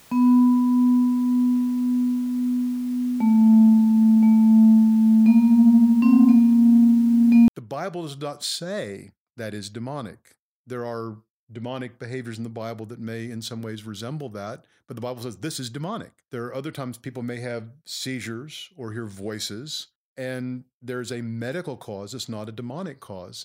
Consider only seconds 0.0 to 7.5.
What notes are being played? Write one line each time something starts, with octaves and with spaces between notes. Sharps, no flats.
B3
A3
A3
A#3
C4
A#3
A#3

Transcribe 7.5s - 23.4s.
The Bible does not say that is demonic. There are demonic behaviors in the Bible that may, in some ways, resemble that, but the Bible says this is demonic. There are other times people may have seizures or hear voices, and there's a medical cause, it's not a demonic cause.